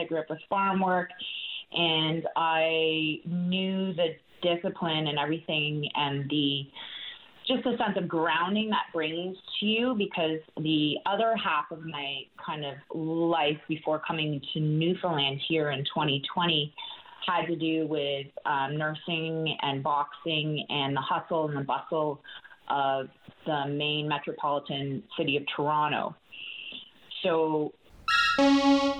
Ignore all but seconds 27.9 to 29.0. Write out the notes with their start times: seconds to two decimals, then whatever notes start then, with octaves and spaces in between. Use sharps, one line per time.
28.08 E6 F6 G#6 A#6
28.38 C#4